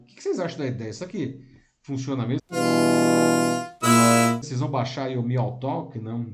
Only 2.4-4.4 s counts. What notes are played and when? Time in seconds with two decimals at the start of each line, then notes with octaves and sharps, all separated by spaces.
2.52 G2 B2 E3 F4
3.83 A#2 G#3 E4 E6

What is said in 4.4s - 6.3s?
Vocês vão baixar aí o Meow Talk, não?